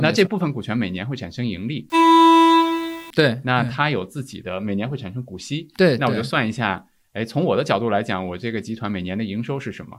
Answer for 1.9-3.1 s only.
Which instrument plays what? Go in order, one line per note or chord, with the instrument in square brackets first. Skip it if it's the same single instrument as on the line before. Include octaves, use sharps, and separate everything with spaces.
[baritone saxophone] E4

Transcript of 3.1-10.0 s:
对。那它有自己的每年会产生股息。对。那我就算一下。哎，从我的角度来讲，我这个集团每年的营收是什么？